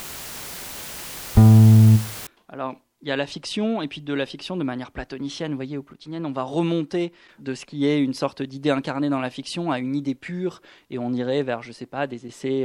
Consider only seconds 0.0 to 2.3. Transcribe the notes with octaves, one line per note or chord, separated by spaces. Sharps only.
A2